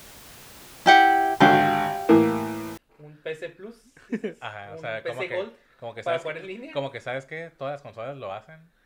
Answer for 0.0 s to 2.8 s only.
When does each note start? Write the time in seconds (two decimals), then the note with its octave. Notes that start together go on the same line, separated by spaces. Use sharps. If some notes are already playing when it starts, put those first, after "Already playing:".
0.86 E4 G4 F#5
1.40 G#1 D3 F#4 G4 F5
2.09 A2 E3 A#3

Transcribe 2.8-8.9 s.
un PC Plus. Ajá, o Un sea, como PC que, Gold como que para sabes, jugar en línea. como que sabes que todas las consolas lo hacen